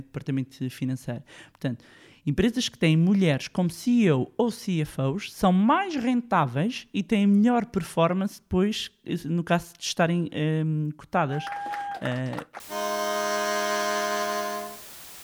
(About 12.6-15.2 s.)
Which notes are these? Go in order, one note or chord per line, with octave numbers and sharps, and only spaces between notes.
G#3 D#4 F4